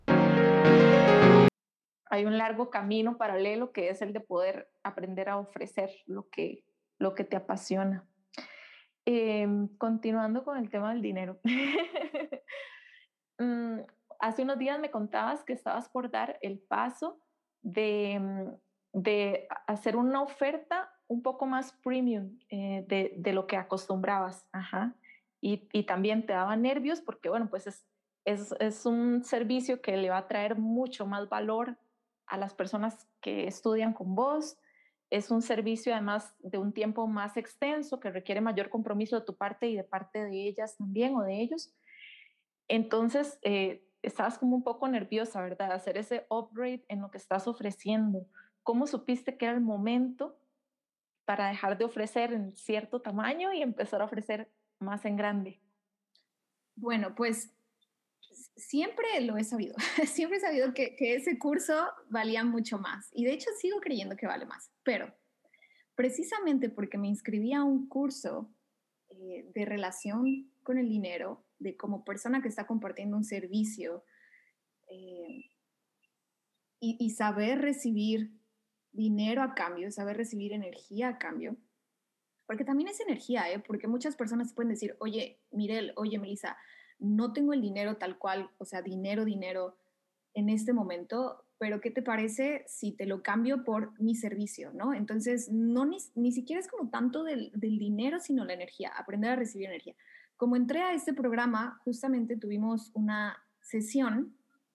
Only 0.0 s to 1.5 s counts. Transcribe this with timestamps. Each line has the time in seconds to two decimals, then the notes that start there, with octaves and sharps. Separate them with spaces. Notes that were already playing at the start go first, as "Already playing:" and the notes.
0.08 D#3 F#3 A#3 C#4 C5
0.37 A#4
0.65 D#3 F#3 A#3 C#4 A#4
0.80 C5
0.93 C#5
1.08 G#4
1.22 C3 F#3 A#3 G#4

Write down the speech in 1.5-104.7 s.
Hay un largo camino paralelo que es el de poder aprender a ofrecer lo que, lo que te apasiona. Em, continuando con el tema del dinero. Mm, hace unos días me contabas que estabas por dar el paso de, mm, de hacer una oferta un poco más premium eh, de, de, lo que acostumbrabas. Ajá. Y, y, también te daba nervios porque, bueno, pues es, es, es un servicio que le va a traer mucho más valor a las personas que estudian con vos, es un servicio además de un tiempo más extenso que requiere mayor compromiso de tu parte y de parte de ellas también o de ellos. Entonces, eh, estabas como un poco nerviosa, ¿verdad? Hacer ese upgrade en lo que estás ofreciendo. ¿Cómo supiste que era el momento para dejar de ofrecer en cierto tamaño y empezar a ofrecer más en grande? Bueno, pues siempre lo he sabido, siempre he sabido que, ese curso valía mucho más. Y de hecho sigo creyendo que vale más, pero precisamente porque me inscribí a un curso eh, de relación con el dinero, de como persona que está compartiendo un servicio eh, y, saber recibir dinero a cambio, saber recibir energía a cambio, porque también es energía, ¿eh? porque muchas personas pueden decir, oye, Mirel, oye, Melissa, no tengo el dinero tal cual, o sea, dinero, dinero en este momento, pero ¿qué te parece si te lo cambio por mi servicio, no? Entonces, no ni, ni siquiera es como tanto del, del, dinero, sino la energía, aprender a recibir energía. Como entré a este programa, justamente tuvimos una sesión